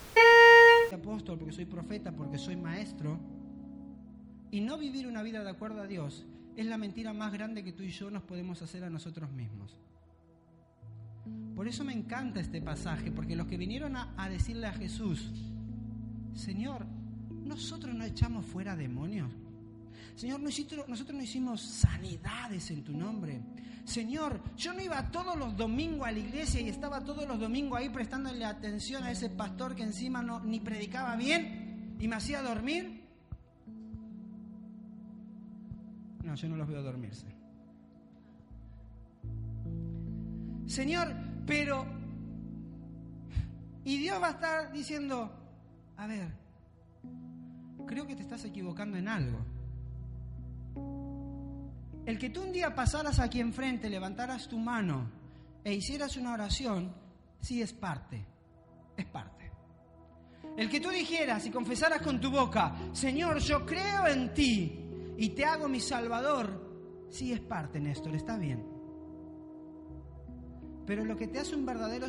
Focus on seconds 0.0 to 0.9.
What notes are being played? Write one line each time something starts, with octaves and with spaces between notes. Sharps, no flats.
A#4